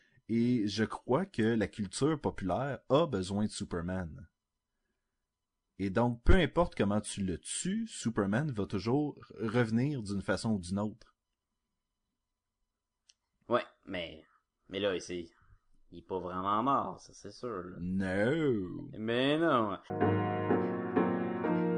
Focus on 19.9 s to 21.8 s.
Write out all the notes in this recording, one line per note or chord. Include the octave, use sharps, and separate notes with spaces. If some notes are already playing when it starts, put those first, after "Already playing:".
Already playing: G#2 D#3 F#3 A#3
G#2 D#3 F#3 A#3
A#2 F#3 C4 F#4
A#2 F#3 C4 F#4
F3 A#3 D#4 A#4